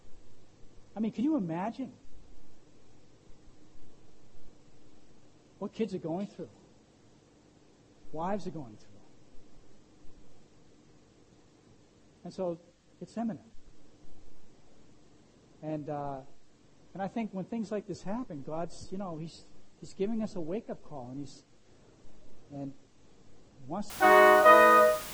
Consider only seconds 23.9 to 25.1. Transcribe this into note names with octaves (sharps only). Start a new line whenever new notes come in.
G#3 D#4 F#4 D#5 F#5
A3 E4 B4 D#5